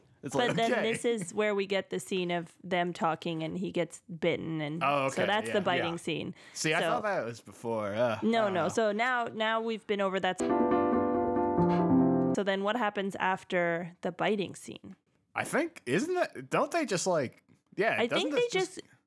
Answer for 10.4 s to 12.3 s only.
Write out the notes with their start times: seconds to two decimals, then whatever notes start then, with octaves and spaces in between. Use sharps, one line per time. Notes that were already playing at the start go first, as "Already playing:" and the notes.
Already playing: B3 E4 G4
10.50 D4 F4
10.60 B3
10.71 D4 F4
10.93 B3 D4 F4
11.14 D4 F4
11.25 B4
11.36 D4 F4
11.57 F3 D4 F4
11.79 E4 G4
11.89 C3
12.01 C4 E4